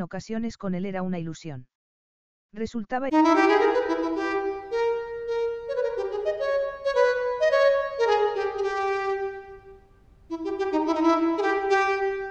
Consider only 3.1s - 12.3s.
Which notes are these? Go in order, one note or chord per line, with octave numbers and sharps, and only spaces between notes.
D#4
E4
G4
G#4
A#4
B4
E4
E4
G4
A#4
A#4
C#5
B4
A#4
G4
G#4
D#5
C#5
C#5
B4
D#5
C#5
A#4
G#4
G4
G#4
G4
E4
G4
G4
D#4
E4
D#4
E4
G#4
G4
G4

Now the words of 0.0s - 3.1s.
ocasiones con él era una ilusión. Resultaba